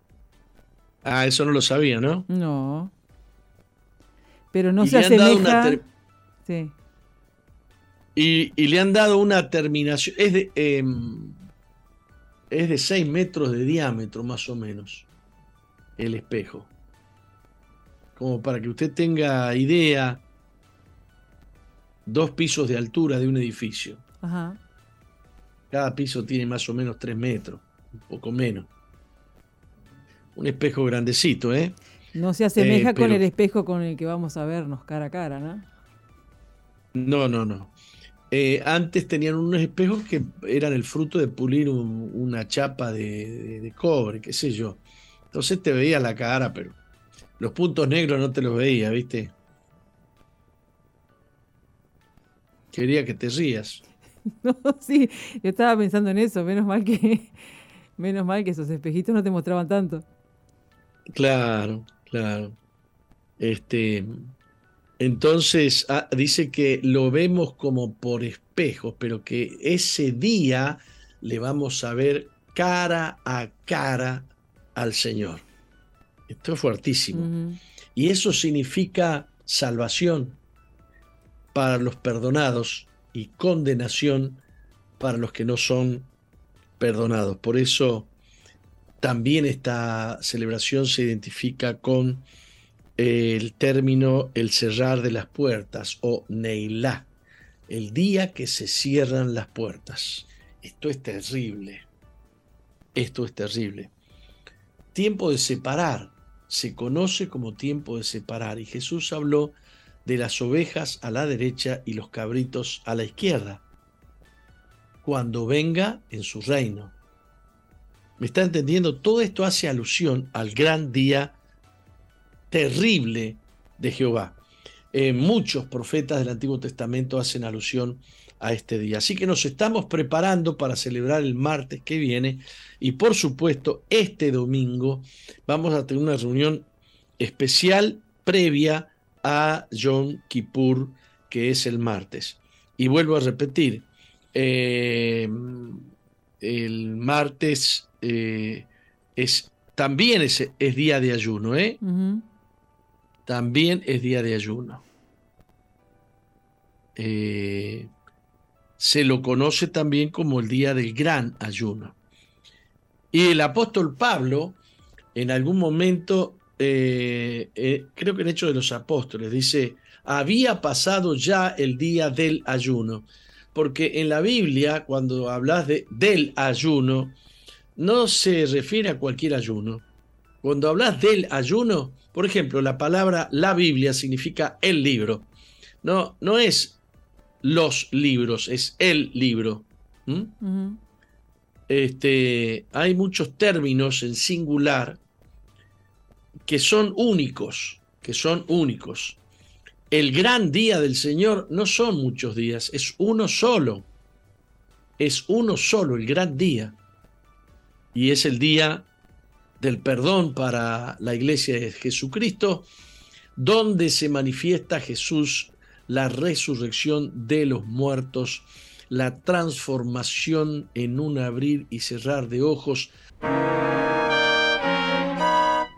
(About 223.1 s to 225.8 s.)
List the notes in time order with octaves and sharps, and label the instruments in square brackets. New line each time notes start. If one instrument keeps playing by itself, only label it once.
[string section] C#3 E3 [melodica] A#3 D#4
[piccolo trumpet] G#5
[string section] D5 [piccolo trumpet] G5
[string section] F3 C4 C#4 [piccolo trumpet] A#4
[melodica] B3 D#4 [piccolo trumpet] C#5 [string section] B5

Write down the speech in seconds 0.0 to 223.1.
Ah, eso no lo sabía, ¿no? No. Pero no se asemeja. Sí. Y, le han dado una terminación. Es de, em, es de 6 metros de diámetro, más o menos, el espejo. Como para que usted tenga idea, dos pisos de altura de un edificio. Ajá. Cada piso tiene más o menos 3 metros, un poco menos. Un espejo grandecito, ¿eh? No se asemeja eh, con el espejo con el que vamos a vernos cara a cara, ¿no? No, no, no. Eh, antes tenían unos espejos que eran el fruto de pulir una chapa de, cobre, qué sé yo. Entonces te veía la cara, pero los puntos negros no te los veía, ¿viste? Quería que te rías. No, sí, yo estaba pensando en eso, menos mal que menos mal que esos espejitos no te mostraban tanto. Claro, claro. Este, entonces ah, dice que lo vemos como por espejos, pero que ese día le vamos a ver cara a cara al Señor. Esto es fuertísimo. Y eso significa salvación para los perdonados y condenación para los que no son perdonados. Por eso también esta celebración se identifica con eh, el término el cerrar de las puertas o Neilá, el día que se cierran las puertas. Esto es terrible. Esto es terrible. Tiempo de separar se conoce como tiempo de separar y Jesús habló de las ovejas a la derecha y los cabritos a la izquierda, cuando venga en su reino. ¿Me está entendiendo? Todo esto hace alusión al gran día terrible de Jehová. Eh, muchos profetas del Antiguo Testamento hacen alusión a este día. Así que nos estamos preparando para celebrar el martes que viene y por supuesto este domingo vamos a tener una reunión especial previa a Yom Kippur, que es el martes. Y vuelvo a repetir, eh, el martes eh, es, también es, día de ayuno, ¿eh? También es día de ayuno. Eh, se lo conoce también como el día del gran ayuno. Y el apóstol Pablo, en algún momento eh, eh, creo que en Hecho de los Apóstoles, dice, había pasado ya el día del ayuno. Porque en la Biblia, cuando hablas de, del ayuno, no se refiere a cualquier ayuno. Cuando hablas del ayuno, por ejemplo, la palabra la Biblia significa el libro. No, no es los libros, es el libro. este, hay muchos términos en singular que son únicos, que son únicos. El gran día del Señor no son muchos días, es uno solo. Es uno solo, el gran día. Y es el día del perdón para la iglesia de Jesucristo, donde se manifiesta Jesús, la resurrección de los muertos, la transformación en un abrir y cerrar de ojos